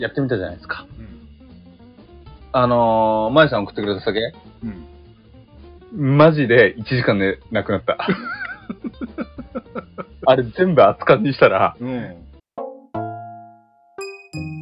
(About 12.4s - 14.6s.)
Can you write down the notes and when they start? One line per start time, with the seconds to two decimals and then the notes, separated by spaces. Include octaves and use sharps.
12.58 A#3 C4 C#4
12.94 A2 A3 E4 F5 G#5
13.98 G4 B5 D#7
14.33 F2 D#3 D#7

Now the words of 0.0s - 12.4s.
やってみたじゃないですか。うん。あのー、まえさん送ってくれた酒、うん。マジで1時間でなくなった。あれ全部熱燗にしたら、うん。